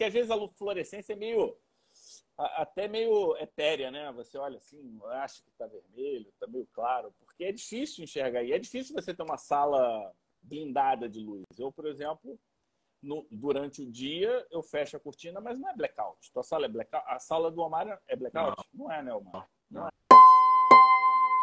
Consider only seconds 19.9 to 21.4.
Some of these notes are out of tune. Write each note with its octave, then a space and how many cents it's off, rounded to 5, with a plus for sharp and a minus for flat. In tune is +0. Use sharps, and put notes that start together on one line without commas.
C6 -30
C6 -15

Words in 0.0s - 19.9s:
às vezes a lu- fluorescência é meio até meio etérea, né? Você olha assim, acha que está vermelho, está meio claro, porque é difícil enxergar aí. É difícil você ter uma sala blindada de luz. Eu, por exemplo, no- durante o dia eu fecho a cortina, mas não é blackout. Tua sala é blackout? A sala do Omar é blackout? Não, é, né, Omar? Não, Não.